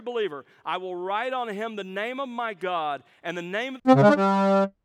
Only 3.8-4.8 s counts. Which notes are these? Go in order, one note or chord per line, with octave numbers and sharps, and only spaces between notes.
C4
C#3
G#3
D4
G3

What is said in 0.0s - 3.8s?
believer. I will write on him the name of my God and the name of